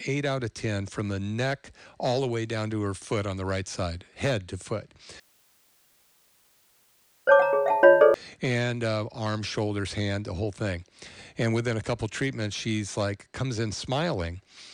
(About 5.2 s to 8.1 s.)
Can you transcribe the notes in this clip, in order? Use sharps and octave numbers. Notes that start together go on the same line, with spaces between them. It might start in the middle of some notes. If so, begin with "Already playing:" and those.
C5 C#5 A5 D6
F#5 A#5
G#4
E5 F#5 A5
F4 C#5 D#5 F#5 B5
G#4 A4 C5 D5